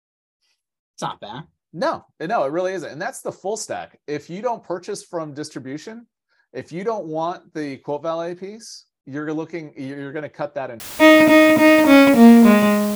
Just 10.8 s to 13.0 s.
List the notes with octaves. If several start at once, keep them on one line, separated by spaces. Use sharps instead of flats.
D#4
D#4
D#4
C#4
A#3
G#3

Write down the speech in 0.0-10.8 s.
It's not bad. No, no, it really isn't. And that's the full stack. If you don't purchase from distribution, if you don't want the QuoteValet piece, you're looking, you're going to cut that in